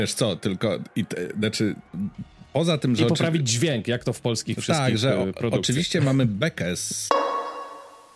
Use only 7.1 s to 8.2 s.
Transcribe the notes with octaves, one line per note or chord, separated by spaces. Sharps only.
C#5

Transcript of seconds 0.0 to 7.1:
wiesz co, tylko... I te, znaczy, poza tym, że... I poprawić oczy... dźwięk, jak to w polskich tak, wszystkich że o, Oczywiście mamy bekę z...